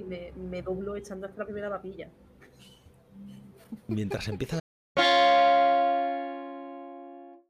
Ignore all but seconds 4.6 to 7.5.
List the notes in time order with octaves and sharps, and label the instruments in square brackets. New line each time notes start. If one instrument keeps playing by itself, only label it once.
[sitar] C#4 F4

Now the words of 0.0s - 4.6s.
y me, me doblo echando hasta la primera papilla. Mientras empiezas